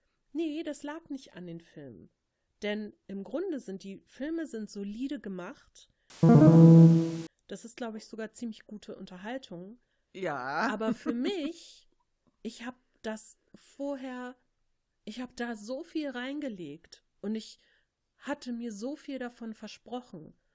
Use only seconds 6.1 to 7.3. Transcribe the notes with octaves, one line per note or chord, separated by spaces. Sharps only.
E3
A#3
D3
D#4
E3